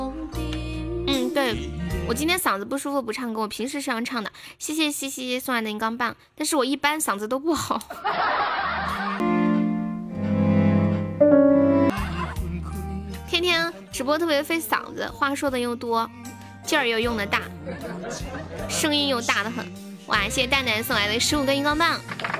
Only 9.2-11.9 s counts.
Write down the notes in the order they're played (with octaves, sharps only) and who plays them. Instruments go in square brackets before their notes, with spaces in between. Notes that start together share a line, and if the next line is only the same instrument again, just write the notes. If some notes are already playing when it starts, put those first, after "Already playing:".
Already playing: [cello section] F3 A3 D4 F4
G2 E3 G#3 C4
[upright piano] D4
C#4
[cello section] G2 E3 G3 C4 E4